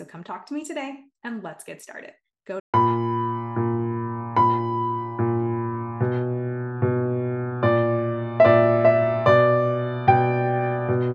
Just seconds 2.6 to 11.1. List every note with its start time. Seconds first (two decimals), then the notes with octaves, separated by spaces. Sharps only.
2.74 A#2 B5
3.56 A#2
4.36 A#2 B5
5.19 A#2
6.00 B2
6.82 B2
7.63 A#2 D5
8.40 E5
8.45 A#2 D5
8.85 E5
9.26 B2 D5
10.07 B2 G5
10.88 B2